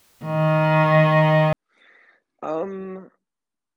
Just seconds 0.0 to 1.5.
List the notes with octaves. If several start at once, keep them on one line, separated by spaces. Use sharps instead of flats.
D#3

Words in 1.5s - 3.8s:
Um,